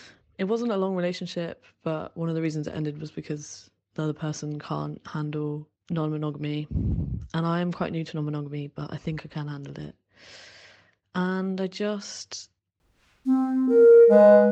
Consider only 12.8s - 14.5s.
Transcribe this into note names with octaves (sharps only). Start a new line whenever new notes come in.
C4
A#4
G#3 B4